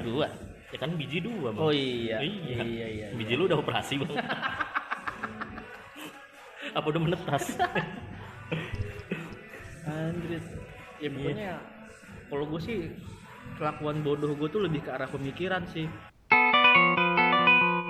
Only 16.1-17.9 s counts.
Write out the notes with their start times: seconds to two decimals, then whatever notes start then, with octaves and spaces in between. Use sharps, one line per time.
16.32 B3 A4
16.53 B3 D5
16.64 B4
16.75 F3 C#5
16.97 F3 B4
17.17 B3 A4
17.32 D5
17.39 F3
17.47 B4
17.61 F3